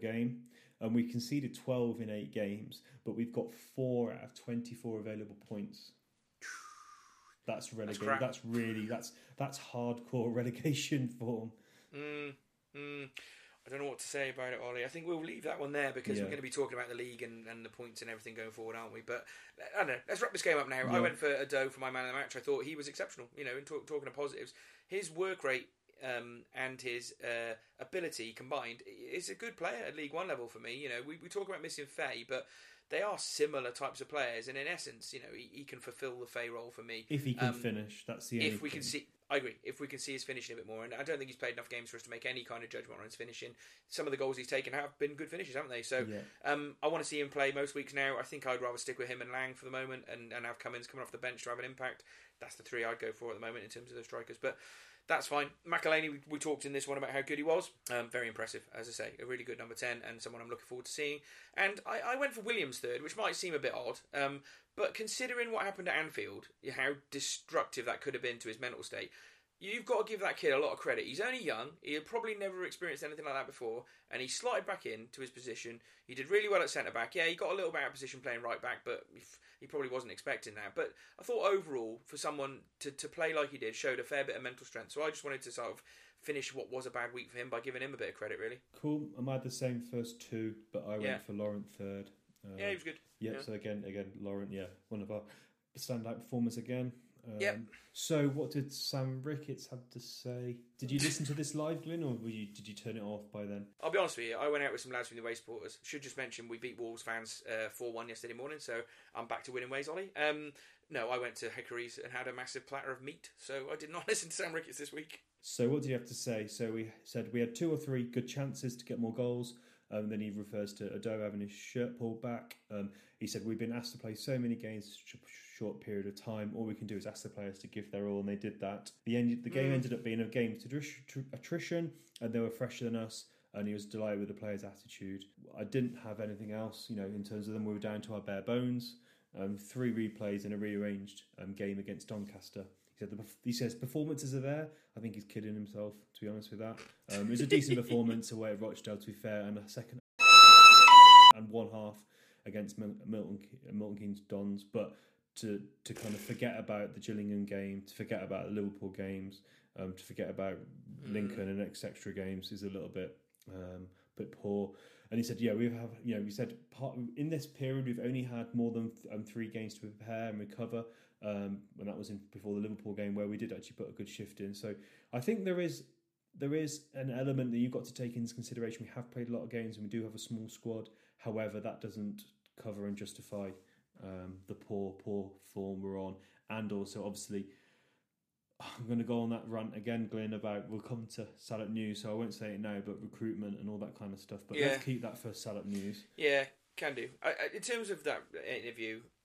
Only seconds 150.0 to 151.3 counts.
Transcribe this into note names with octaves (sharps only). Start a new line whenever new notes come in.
E6
B5